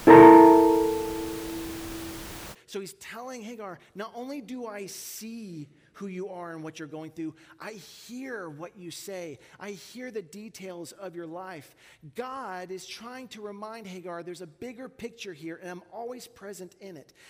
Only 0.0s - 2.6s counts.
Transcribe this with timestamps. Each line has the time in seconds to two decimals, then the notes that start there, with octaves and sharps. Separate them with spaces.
0.07 E4 A4 A#4 E5 A#5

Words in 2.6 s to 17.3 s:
So he's telling Hagar, not only do I see who you are and what you're going through, I hear what you say. I hear the details of your life. God is trying to remind Hagar there's a bigger picture here, and I'm always present in it.